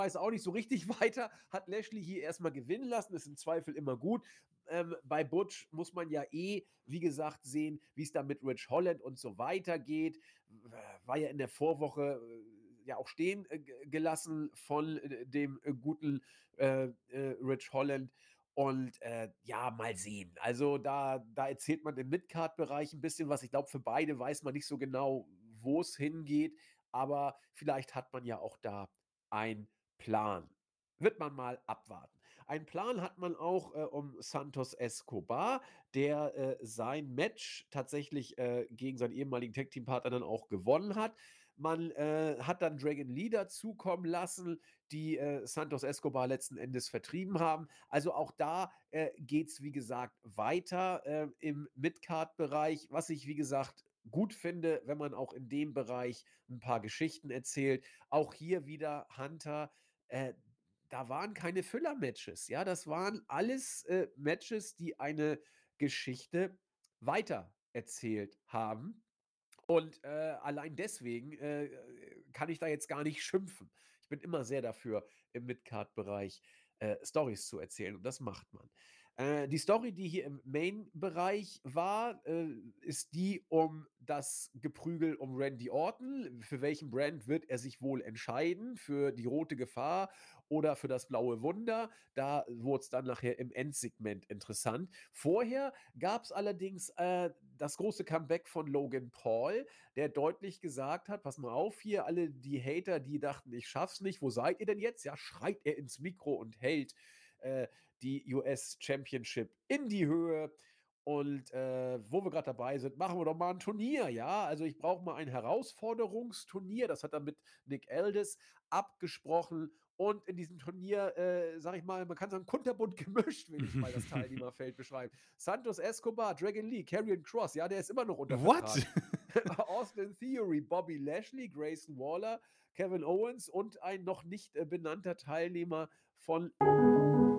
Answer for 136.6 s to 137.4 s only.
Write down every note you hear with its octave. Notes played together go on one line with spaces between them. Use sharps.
D3 G#4
G#3 B3
D3
G#3 B3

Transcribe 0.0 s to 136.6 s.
weiß auch nicht so richtig weiter, hat Lashley hier erstmal gewinnen lassen, ist im Zweifel immer gut. Ähm, bei Butch muss man ja eh, wie gesagt, sehen, wie es da mit Rich Holland und so weiter geht. War ja in der Vorwoche äh, ja auch stehen äh, gelassen von äh, dem äh, guten Rich Holland. Und äh, ja, mal sehen. Also da, da erzählt man im Midcard-Bereich ein bisschen was. Ich glaube, für beide weiß man nicht so genau, wo es hingeht. Aber vielleicht hat man ja auch da einen Plan. Wird man mal abwarten. Einen Plan hat man auch äh, um Santos Escobar, der äh, sein Match tatsächlich gegen seinen ehemaligen Tag-Team-Partner dann auch gewonnen hat. Man äh, hat dann Dragon Lee dazukommen lassen, die äh, Santos Escobar letzten Endes vertrieben haben. Also auch da äh, geht es, wie gesagt, weiter äh, im Midcard-Bereich, was ich, wie gesagt, gut finde, wenn man auch in dem Bereich ein paar Geschichten erzählt. Auch hier wieder Hunter. Äh, da waren keine Füller-Matches. Ja, das waren alles äh, Matches, die eine Geschichte weiter erzählt haben. Und, äh, allein deswegen, äh, kann ich da jetzt gar nicht schimpfen. Ich bin immer sehr dafür, im Midcard-Bereich, äh, Storys zu erzählen und das macht man. Äh, die Story, die hier im Main-Bereich war, äh, ist die um das Geprügel um Randy Orton. Für welchen Brand wird er sich wohl entscheiden? Für die rote Gefahr oder für das blaue Wunder? Da wurde es dann nachher im Endsegment interessant. Vorher gab es allerdings äh, das große Comeback von Logan Paul, der deutlich gesagt hat: Pass mal auf hier, alle die Hater, die dachten, ich schaff's nicht, wo seid ihr denn jetzt? Ja, schreit er ins Mikro und hält die US Championship in die Höhe. Und äh, wo wir gerade dabei sind, machen wir doch mal ein Turnier, ja. Also ich brauche mal ein Herausforderungsturnier. Das hat er mit Nick Aldis abgesprochen. Und in diesem Turnier, äh, sag ich mal, man kann sagen, kunterbunt gemischt, will ich mal das Teilnehmerfeld beschreiben. Santos Escobar, Dragon Lee, Karrion Cross, ja, der ist immer noch unter What? Austin Theory, Bobby Lashley, Grayson Waller, Kevin Owens und ein noch nicht äh, benannter Teilnehmer von